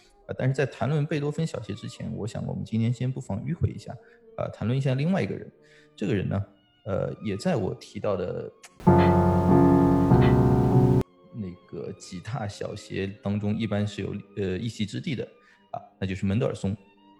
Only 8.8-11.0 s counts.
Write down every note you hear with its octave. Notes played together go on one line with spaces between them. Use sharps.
F#2 C#3 F3
F#2 C#3 F3
C#2 B2 F#3
C#2 B2 F#3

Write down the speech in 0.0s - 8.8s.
啊，但是在谈论贝多芬小协之前，我想我们今天先不妨迂回一下，啊，谈论一下另外一个人。这个人呢，呃，也在我提到的